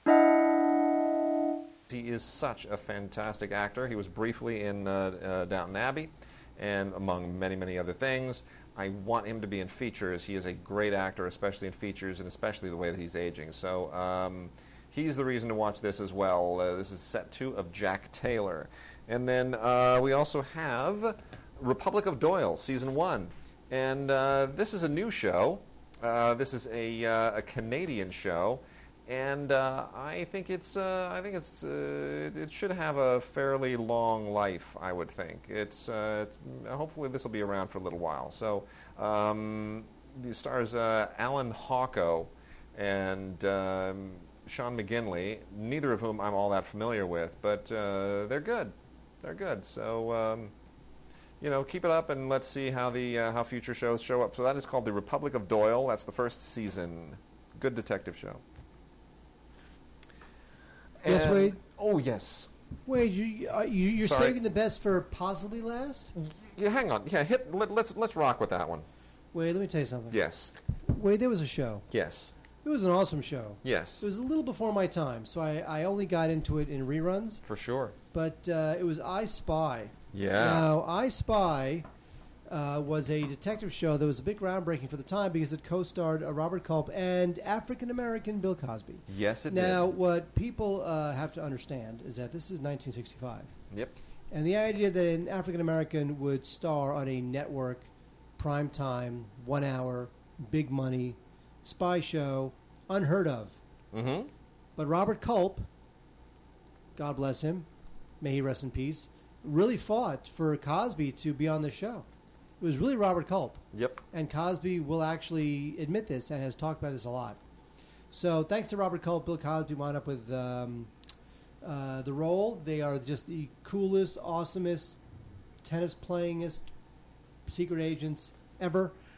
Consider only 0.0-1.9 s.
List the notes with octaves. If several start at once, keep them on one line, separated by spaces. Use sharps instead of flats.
D4 E4 D#5 E5 F#5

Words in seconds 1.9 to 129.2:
he is such a fantastic actor. He was briefly in uh, uh, Downton Abbey and among many, many other things. I want him to be in features. He is a great actor, especially in features, and especially the way that he's aging. So um, he's the reason to watch this as well. Uh, this is set two of Jack Taylor. And then uh, we also have Republic of Doyle, season one. And uh, this is a new show. Uh, this is a, uh, a Canadian show, and uh, I think it's uh, I think it's uh, it, it should have a fairly long life. I would think it's, it's hopefully this will be around for a little while. So um, the stars Allan Hawco and um, Sean McGinley, neither of whom I'm all that familiar with, but they're good. They're good. So. Um, you know, keep it up and let's see how the uh, how future shows show up. So that is called the Republic of Doyle. That's the first season. Good detective show. Yes, Wade? Oh yes. Wait, you, are you, you're Sorry. saving the best for possibly last? Yeah, hang on. Yeah, hit. Let, let's let's rock with that one. Wait, let me tell you something. Yes. Wait, there was a show. Yes. It was an awesome show. Yes. It was a little before my time, so I, I only got into it in reruns. For sure. But uh, it was I Spy. Yeah. Now, I Spy uh, was a detective show that was a bit groundbreaking for the time because it co-starred uh, Robert Culp and African American Bill Cosby. Yes, it did. now, did. what people uh, have to understand is that this is 1965, Yep. and the idea that an African American would star on a network, prime time, one hour, big money, spy show, unheard of. Mm-hmm. But Robert Culp, God bless him, may he rest in peace, really fought for Cosby to be on the show. It was really Robert Culp. Yep. And Cosby will actually admit this and has talked about this a lot. So thanks to Robert Culp, Bill Cosby wound up with um, uh, the role. They are just the coolest, awesomest, tennis playingest secret agents ever.